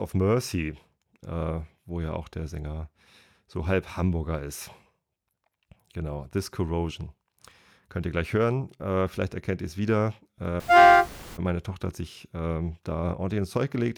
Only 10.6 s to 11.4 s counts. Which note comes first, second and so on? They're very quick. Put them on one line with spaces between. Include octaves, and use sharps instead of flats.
F5 F4 G4